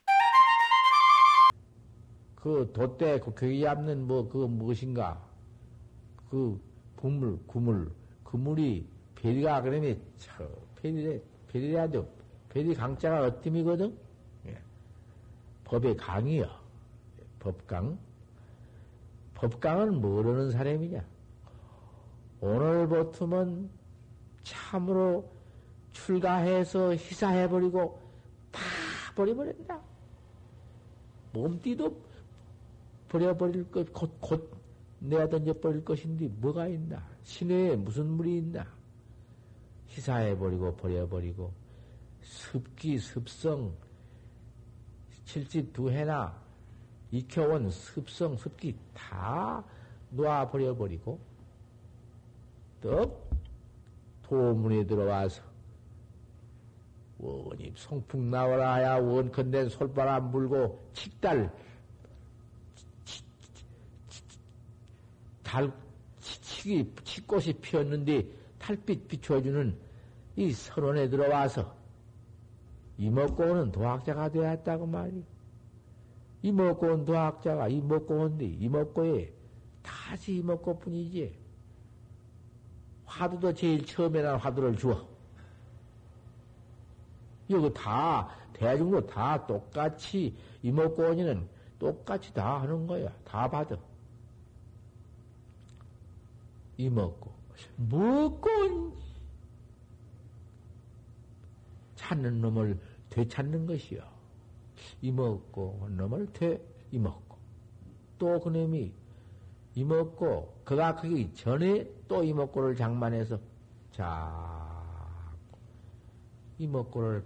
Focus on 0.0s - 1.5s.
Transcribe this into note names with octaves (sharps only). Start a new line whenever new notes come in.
G5
A#5
C6
A#5
A#5
C6
C6
D6
C6
D6
C6
D6
C6